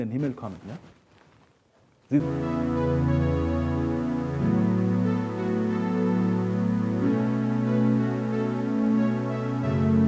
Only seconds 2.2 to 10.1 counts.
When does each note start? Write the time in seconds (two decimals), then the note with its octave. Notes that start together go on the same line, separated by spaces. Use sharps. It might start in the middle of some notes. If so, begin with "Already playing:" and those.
Already playing: E2 C#3 E3 B3
2.42 E5
2.76 B4
3.08 C#5
4.39 A2 F#3 B3
5.05 A4
5.37 F#4
5.69 A4
7.01 B2 A3 C#4
7.66 B4
7.98 F#4
8.32 A4
8.96 C#5
9.29 E5
9.62 F#2 C#3 A3 E5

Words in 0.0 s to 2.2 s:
den Himmel kommen. Ja? Sie